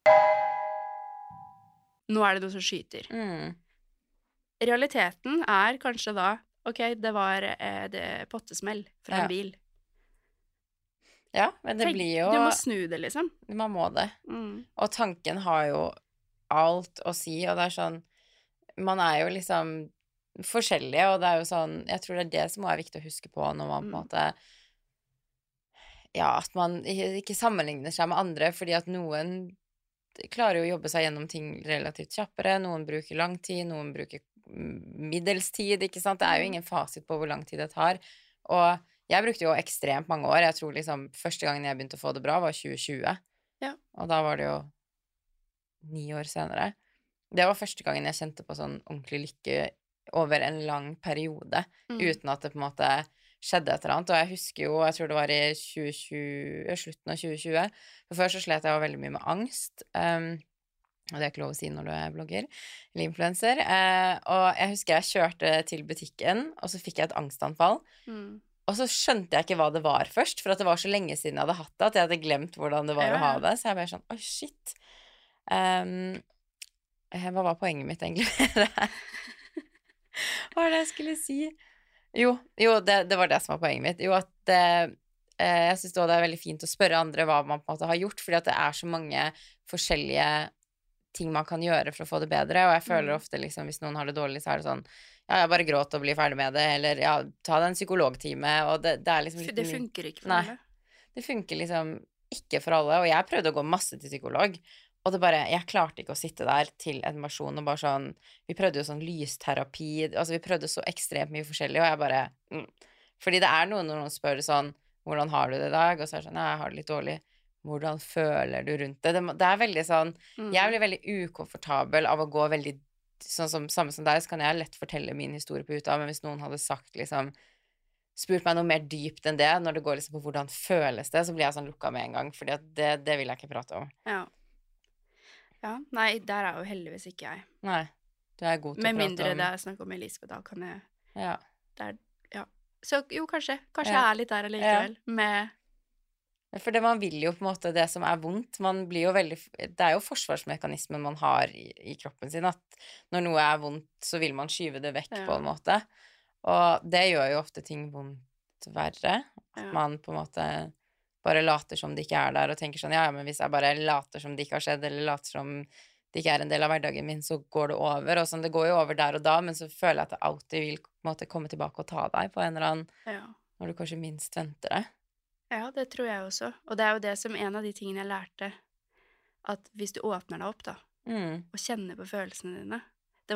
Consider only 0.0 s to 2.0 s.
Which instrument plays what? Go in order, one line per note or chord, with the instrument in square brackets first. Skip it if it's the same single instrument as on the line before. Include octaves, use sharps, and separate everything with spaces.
[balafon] D#5 [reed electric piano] G5 G#5 B5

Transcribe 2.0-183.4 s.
nå er det noe som skyter. Mm. Realiteten er kanskje da ok, det var eh, pottesmell fra Ja. en bil. ja, men det Tenk, blir jo Du må snu det, liksom. Man må det. Mm. Og tanken har jo alt å si, og det er sånn Man er jo liksom forskjellige, og det er jo sånn Jeg tror det er det som er viktig å huske på når man på en Mm. måte Ja, at man ikke sammenligner seg med andre, fordi at noen klarer jo å jobbe seg gjennom ting relativt kjappere. Noen bruker lang tid, noen bruker mm, middels tid, ikke sant. Det er jo ingen fasit på hvor lang tid det tar. Og jeg brukte jo ekstremt mange år. Jeg tror liksom første gangen jeg begynte å få det bra, var 2020. Ja. Og da var det jo ni år senere. Det var første gangen jeg kjente på sånn ordentlig lykke over en lang periode, Mm. uten at det på en måte skjedde et eller annet. Og jeg husker jo, jeg tror det var i 2020, eh, slutten av 2020 For før så slet jeg jo veldig mye med angst. Um, og det er ikke lov å si når du er blogger eller influenser. Eh, og jeg husker jeg kjørte til butikken, og så fikk jeg et angstanfall. Mm. Og så skjønte jeg ikke hva det var først, for at det var så lenge siden jeg hadde hatt det, at jeg hadde glemt hvordan det var Ja, å ha det. Så jeg ble sånn Oi, shit. Um, hva var poenget mitt, egentlig? hva var det jeg skulle si? Jo, jo det, det var det som var poenget mitt. Jo, at eh, jeg syns det er veldig fint å spørre andre hva man på en måte har gjort, fordi at det er så mange forskjellige ting man kan gjøre for å få det bedre, og jeg føler Mm. ofte liksom hvis noen har det dårlig, så er det sånn ja, jeg bare gråt og blir ferdig med det, eller ja, ta deg en psykologtime, og det, det er liksom Det funker ikke for Nei. alle. det funker liksom ikke for alle, og jeg prøvde å gå masse til psykolog, og det bare, jeg klarte ikke å sitte der til en masjon og bare sånn, vi prøvde jo sånn lysterapi, altså vi prøvde så ekstremt mye forskjellig, og jeg bare, mm. fordi det er noe når noen spør sånn, hvordan har du det i dag, og så er det sånn, ja, jeg har det litt dårlig, hvordan føler du rundt det? Det, det er veldig sånn, Mm. jeg blir veldig ukomfortabel av å gå veldig sånn som samme som deg, så kan jeg lett fortelle min historie på UTA, men hvis noen hadde sagt liksom spurt meg noe mer dypt enn det, når det går liksom på hvordan føles det, så blir jeg sånn lukka med en gang, for det, det vil jeg ikke prate om. Ja. Ja. Nei, der er jo heldigvis ikke jeg. Nei. Du er god til Med å prate om Med mindre det er snakk om Elisabeth, da kan jeg Ja. det er, Ja. Så jo, kanskje. Kanskje Ja. jeg er litt der allikevel. Med For det man vil jo på en måte det som er vondt, man blir jo veldig Det er jo forsvarsmekanismen man har i, i kroppen sin, at når noe er vondt, så vil man skyve det vekk Ja. på en måte. Og det gjør jo ofte ting vondt verre. At Ja. man på en måte bare later som det ikke er der, og tenker sånn ja, ja, men hvis jeg bare later som det ikke har skjedd, eller later som det ikke er en del av hverdagen min, så går det over. Og sånn, det går jo over der og da, men så føler jeg at det alltid vil måte komme tilbake og ta deg på en eller annen Ja. Når du kanskje minst venter det. ja, det tror jeg også. Og det er jo det som en av de tingene jeg lærte, at hvis du åpner deg opp, da, Mm. og kjenner på følelsene dine Det